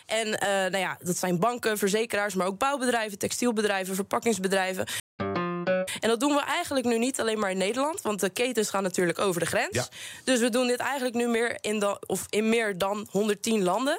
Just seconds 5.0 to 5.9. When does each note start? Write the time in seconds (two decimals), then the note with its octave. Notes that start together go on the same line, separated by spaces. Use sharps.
5.20 G2
5.35 F3
5.67 F#3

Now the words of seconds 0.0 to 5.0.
En nou ja, dat zijn banken, verzekeraars, maar ook bouwbedrijven, textielbedrijven, verpakkingsbedrijven.